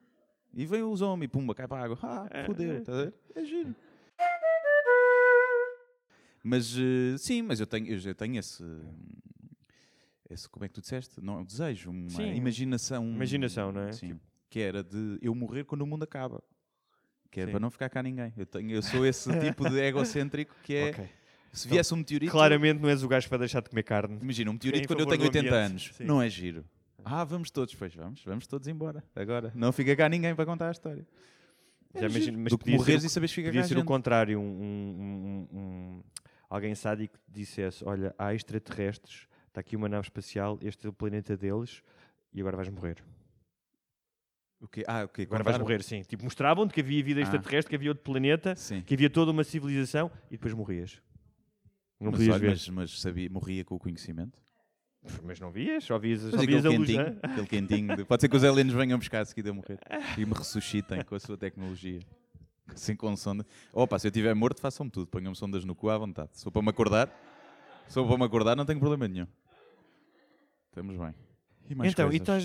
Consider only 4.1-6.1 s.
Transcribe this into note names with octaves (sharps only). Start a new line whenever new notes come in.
F5
E5
D5
B4